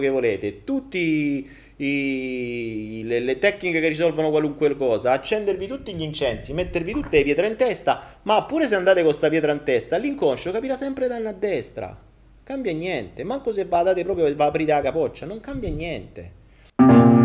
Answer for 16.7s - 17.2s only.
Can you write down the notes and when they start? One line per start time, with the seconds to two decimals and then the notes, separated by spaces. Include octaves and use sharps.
16.79 C3
16.89 A#2
16.97 C3